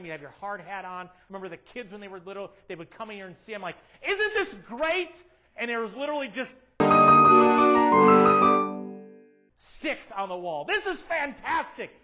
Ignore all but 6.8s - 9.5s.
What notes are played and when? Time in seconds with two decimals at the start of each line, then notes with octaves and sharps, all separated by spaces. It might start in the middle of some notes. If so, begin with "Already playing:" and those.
Already playing: D3 G3 A#3 D#4
6.91 D#6
7.08 D#6
7.25 A#3 D4 F#4 D#6
7.41 D#6
7.58 D6
7.75 A#5
7.92 D3 G3 B3 C6
8.08 E6
8.25 D#6
8.42 D6